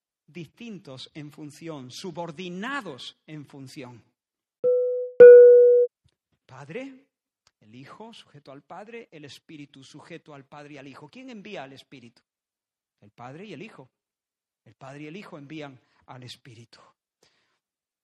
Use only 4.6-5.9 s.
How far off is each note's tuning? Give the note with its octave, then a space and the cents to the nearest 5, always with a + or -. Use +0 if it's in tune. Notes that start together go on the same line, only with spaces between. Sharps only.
B4 +10
B4 -25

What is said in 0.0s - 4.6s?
distintos en función, subordinados en función.